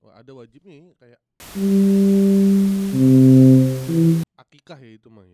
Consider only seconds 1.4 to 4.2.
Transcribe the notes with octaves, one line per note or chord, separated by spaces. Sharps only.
G3
C3
E3